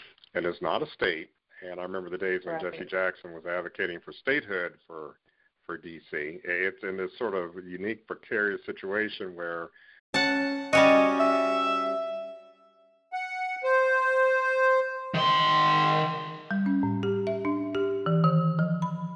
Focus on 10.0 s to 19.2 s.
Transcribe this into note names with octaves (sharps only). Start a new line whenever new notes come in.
C#4 F#5 A5
G3 C#4 F#4 D#5
E5
F#5
C5
D#3 C6
G3
C#4
A2
G4
E5
D4
G4
E3
D#3
F3
B5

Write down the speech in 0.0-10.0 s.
and is not a state. And I remember the days when right. Jesse Jackson was advocating for statehood for for D.C. It's in this sort of unique, precarious situation where,